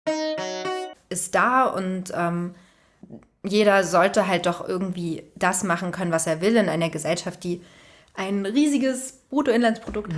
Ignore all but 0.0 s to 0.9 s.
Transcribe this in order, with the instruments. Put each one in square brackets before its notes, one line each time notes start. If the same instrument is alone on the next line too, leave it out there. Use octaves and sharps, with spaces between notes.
[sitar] D#4
F#3
F#4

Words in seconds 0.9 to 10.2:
ist da und ähm, jeder sollte halt doch irgendwie das machen können, was er will in einer Gesellschaft, die ein riesiges Bruttoinlandsprodukt mhm.